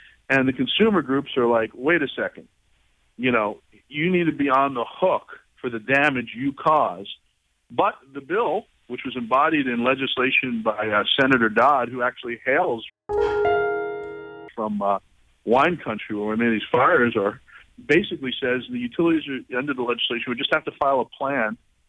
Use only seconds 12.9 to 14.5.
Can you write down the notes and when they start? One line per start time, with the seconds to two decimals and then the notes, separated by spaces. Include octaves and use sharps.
13.09 G#4
13.18 A#4
13.27 G#4
13.45 F5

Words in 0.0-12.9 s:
And the consumer groups are like, wait a second. You know, you need to be on the hook for the damage you cause. But the bill, which was embodied in legislation by uh, Senator Dodd, who actually hails